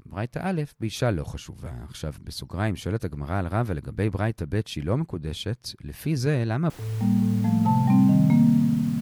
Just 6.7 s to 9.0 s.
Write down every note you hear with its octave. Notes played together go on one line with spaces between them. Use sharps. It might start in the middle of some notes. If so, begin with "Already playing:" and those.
A2
G3 A#3
A2
F3 A3
C3 A5
G3 C4
D#3
A#3